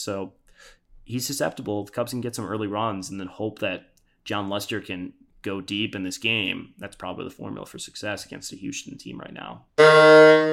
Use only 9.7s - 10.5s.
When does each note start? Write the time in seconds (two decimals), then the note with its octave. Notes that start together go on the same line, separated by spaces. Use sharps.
9.79 D#3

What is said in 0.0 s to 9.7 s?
So he's susceptible. The Cubs can get some early runs and then hope that Jon Lester can go deep in this game. That's probably the formula for success against a Houston team right now.